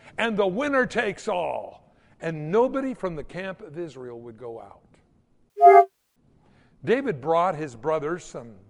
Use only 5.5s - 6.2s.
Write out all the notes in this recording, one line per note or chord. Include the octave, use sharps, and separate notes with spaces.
G4 G#4 F5